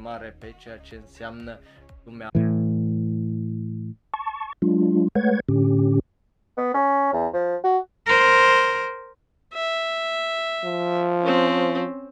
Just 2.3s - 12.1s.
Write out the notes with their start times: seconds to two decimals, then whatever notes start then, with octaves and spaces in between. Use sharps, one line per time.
2.35 A2 E3
4.14 A5 C#6
4.62 F#3 G#3 D4 F4
5.15 G#3 A3 B4 C#5 F#5 G#6
5.49 A2 D3 C#4 G4
6.57 B3
6.74 C#4
7.13 E2
7.33 F3
7.64 F#4
8.06 A#4 C5
9.54 E5
10.65 F3
11.22 C4 C#4